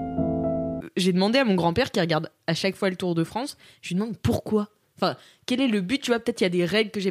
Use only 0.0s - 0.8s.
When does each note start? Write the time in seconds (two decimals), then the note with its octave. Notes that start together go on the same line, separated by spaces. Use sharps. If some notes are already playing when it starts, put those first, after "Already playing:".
Already playing: F2 E3 A3 F5
0.17 F2 E3 A3 E5
0.44 E5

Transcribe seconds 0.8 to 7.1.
j'ai demandé à mon grand-père qui regarde à chaque fois le Tour de France, je lui demande pourquoi. Enfin, quel est le but Tu vois, peut-être il y a des règles que j'ai